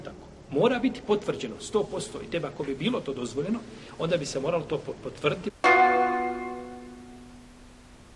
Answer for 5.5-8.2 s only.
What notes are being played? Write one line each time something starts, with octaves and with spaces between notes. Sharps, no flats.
B3 F4 F#4